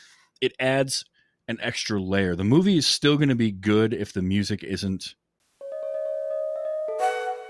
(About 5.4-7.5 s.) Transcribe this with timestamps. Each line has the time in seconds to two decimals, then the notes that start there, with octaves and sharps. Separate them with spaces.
5.61 C#5
5.72 D#5
5.83 C#5
5.94 D#5
6.05 C#5
6.30 D#5
6.56 E5
6.65 D#5
6.88 A4
7.00 B4 F#5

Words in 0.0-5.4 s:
it adds an extra layer. The movie is still going to be good if the music isn't